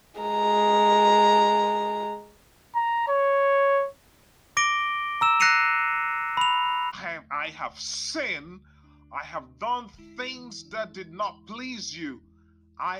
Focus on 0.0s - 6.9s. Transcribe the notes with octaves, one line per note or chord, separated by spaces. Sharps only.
G#3 A#5
A#5
C#5
D6 A#6 D7 G7
A#5 E6 E7
F#6 A#6 C7 C#7 D#7 F7
B5 F7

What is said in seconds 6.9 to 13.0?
have I have sinned. I have done things that did not please you. I